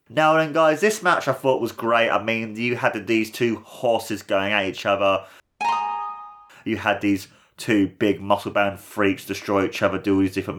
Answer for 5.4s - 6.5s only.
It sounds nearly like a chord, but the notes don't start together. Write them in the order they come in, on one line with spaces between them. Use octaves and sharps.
G#5 A#5 C6 D#6